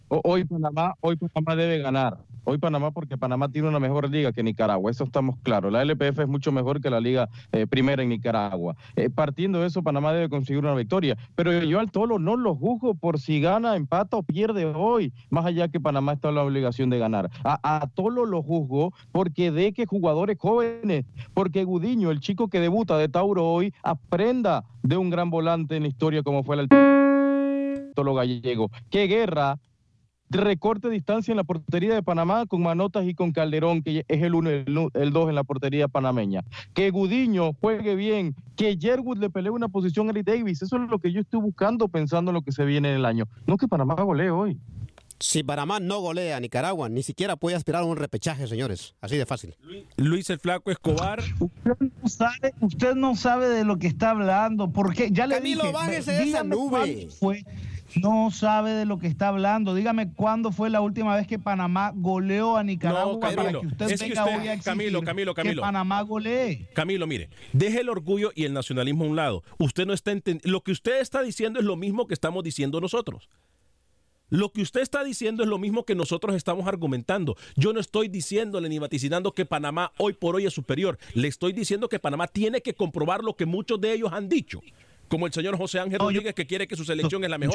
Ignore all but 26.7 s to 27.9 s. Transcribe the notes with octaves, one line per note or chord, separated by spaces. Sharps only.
C#4